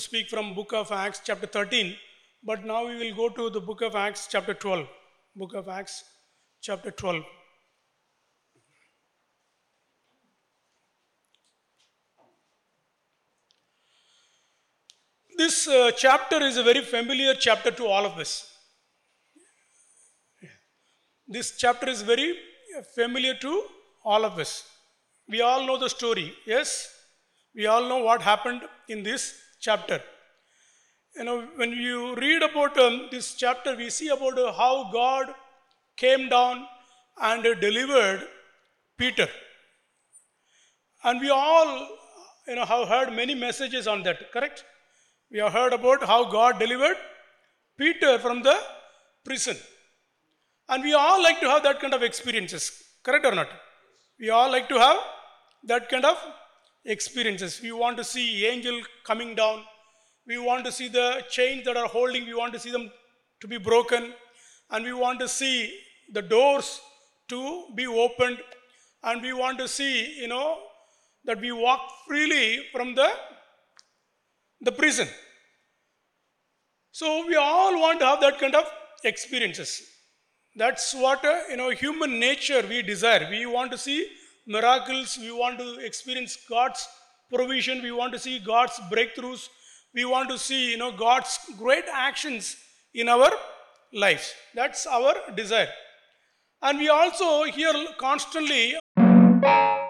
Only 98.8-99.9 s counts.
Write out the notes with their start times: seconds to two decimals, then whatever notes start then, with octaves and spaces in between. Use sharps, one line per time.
98.97 F#3 A#3 B3
99.43 C#5 G#5 A#5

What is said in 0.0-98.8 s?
speak from book of Acts, chapter 13, but now we will go to the book of Acts, chapter 12. Book of Acts, chapter 12. This uh, chapter is a very familiar chapter to all of us. This chapter is very familiar to all of us. We all know the story, yes? We all know what happened in this chapter. You know, when you read about um, this chapter, we see about uh, how God came down and uh, delivered Peter. And we all, you know, have heard many messages on that, correct? We have heard about how God delivered Peter from the prison. And we all like to have that kind of experiences. Correct or not? We all like to have that kind of experiences. We want to see angel coming down. We want to see the chains that are holding. We want to see them to be broken. And we want to see the doors to be opened. And we want to see, you know, that we walk freely from the, the prison. So we all want to have that kind of experiences. That's what uh, you know human nature we desire. We want to see miracles. We want to experience God's provision. We want to see God's breakthroughs. We want to see you know God's great actions in our lives. That's our desire. And we also hear constantly